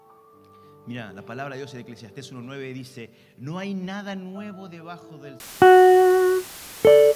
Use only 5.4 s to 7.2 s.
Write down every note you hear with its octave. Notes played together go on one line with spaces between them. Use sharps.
F#4
A4 D5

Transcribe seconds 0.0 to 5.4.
Mira, la palabra de Dios en Eclesiastés 1.9 dice, no hay nada nuevo debajo del